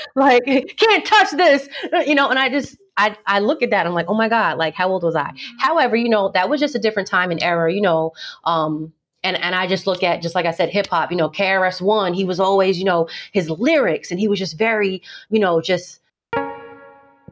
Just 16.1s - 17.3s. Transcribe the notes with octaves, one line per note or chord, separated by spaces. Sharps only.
C#4 A#4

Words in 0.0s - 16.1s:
Like, can't touch this, you know, and I just, I, I look at that. I'm like, oh my God, like, how old was I? However, you know, that was just a different time and era, you know, um, and, and I just look at, just like I said, hip hop, you know, KRS-One, he was always, you know, his lyrics and he was just very, you know, just,